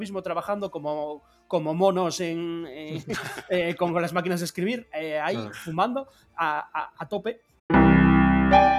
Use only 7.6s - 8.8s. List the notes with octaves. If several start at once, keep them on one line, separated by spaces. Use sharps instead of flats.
C2 E3
D5 G5 G#5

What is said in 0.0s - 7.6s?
mismo trabajando como, como monos en, eh, con las máquinas de escribir, eh, ahí fumando a, a, tope